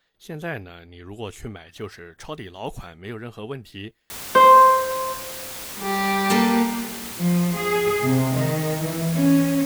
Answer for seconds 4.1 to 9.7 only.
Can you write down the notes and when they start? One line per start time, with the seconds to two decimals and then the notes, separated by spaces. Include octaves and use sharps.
4.35 C5
5.78 G3 G4
6.30 A#3 A4 B4
7.17 F3
7.56 G#4
8.05 C3
8.37 D#3
8.81 E3
9.15 C#4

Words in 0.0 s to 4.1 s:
现在呢，你如果去买就是抄底老款，没有任何问题。